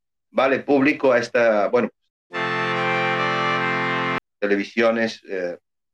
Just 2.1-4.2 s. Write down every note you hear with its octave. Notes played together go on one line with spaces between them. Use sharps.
C3 F3 A3 C4 A5
G5
D5
C5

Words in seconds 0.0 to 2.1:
vale, público a esta, bueno,